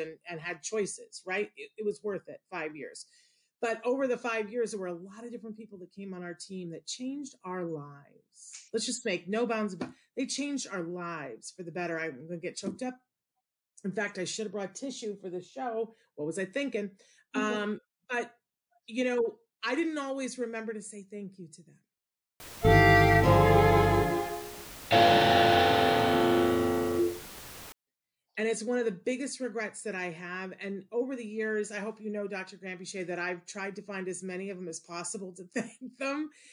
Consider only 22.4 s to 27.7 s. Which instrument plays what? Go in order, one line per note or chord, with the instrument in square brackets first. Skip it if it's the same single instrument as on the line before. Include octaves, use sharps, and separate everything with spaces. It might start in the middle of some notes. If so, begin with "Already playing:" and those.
[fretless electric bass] G1 D#3 E3 [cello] G4 F5 [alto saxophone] A4
[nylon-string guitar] D3 F3 [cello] F4 G#4
[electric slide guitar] F4 A4 B4 C#5 F5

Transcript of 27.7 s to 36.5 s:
and it's one of the biggest regrets that I have. And over the years, I hope you know, Dr. Granpeesheh, that I've tried to find as many of them as possible to thank them.